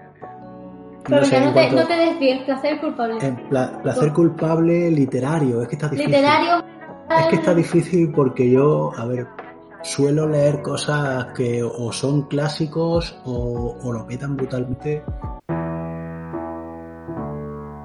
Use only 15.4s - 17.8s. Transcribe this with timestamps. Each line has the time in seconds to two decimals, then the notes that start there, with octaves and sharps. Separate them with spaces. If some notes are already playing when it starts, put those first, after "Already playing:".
15.49 E2 E3
16.33 E2 E3
17.08 E3
17.16 D2 D3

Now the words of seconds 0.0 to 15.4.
Pero No sé, no te, cuanto- no te desvíes, placer culpable. en pla- placer culpable literario, es que está difícil. Literario. Es que está difícil porque yo, a ver, suelo leer cosas que o son clásicos o, o lo petan brutalmente.